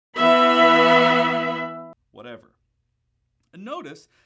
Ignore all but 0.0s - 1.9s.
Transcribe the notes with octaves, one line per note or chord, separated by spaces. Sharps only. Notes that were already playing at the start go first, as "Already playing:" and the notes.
E3 B3 E5 B5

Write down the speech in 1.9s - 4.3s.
whatever. And notice